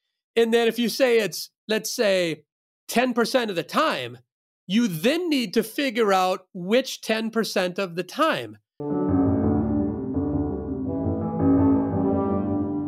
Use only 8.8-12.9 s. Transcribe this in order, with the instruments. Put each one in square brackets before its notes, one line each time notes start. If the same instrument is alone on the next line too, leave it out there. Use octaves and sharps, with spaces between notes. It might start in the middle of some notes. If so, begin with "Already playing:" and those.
Already playing: [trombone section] D3
[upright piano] F#3
A1
A2
D2
D4
G3
C3
[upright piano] D2 [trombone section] D3
[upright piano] D2
G3
C3
[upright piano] A1 [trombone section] E3
[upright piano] A2
E3
A1
[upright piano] A1 [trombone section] A3
[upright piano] E3
[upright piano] A1 [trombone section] G3
[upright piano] A2
G1
D3
D3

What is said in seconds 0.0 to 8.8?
And then if you say it's, let's say, 10% of the time, you then need to figure out which 10% of the time.